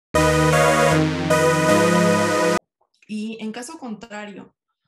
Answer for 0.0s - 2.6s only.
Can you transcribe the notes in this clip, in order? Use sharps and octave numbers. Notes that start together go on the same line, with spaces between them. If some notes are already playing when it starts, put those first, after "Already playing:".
D#2 D#3 B4 D#5
C#5 F5
F2 D#3
B4 D#5
G#2 F3 B4 D#5